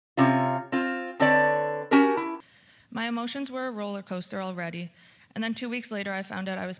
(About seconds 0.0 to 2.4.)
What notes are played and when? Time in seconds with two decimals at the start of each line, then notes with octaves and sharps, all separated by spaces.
0.17 C3 C#4 F4
0.72 C4 F4
1.20 D3 C4 B4 C#5 D5 A5
1.91 C#4 F#4 G4 A#4
2.17 E4